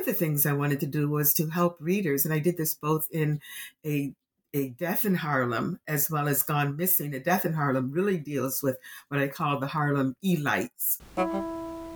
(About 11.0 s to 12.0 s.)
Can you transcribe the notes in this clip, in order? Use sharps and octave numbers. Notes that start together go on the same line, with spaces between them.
F#3 E4
G3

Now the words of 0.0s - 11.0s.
the things I wanted to do was to help readers, and I did this both in a a Death in Harlem as well as Gone Missing. A Death in Harlem really deals with what I call the Harlem elites.